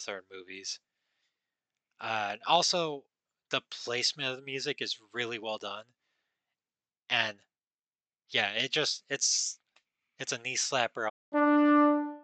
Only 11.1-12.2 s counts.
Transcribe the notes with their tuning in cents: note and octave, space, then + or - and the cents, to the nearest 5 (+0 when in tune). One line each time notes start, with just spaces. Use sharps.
D4 +5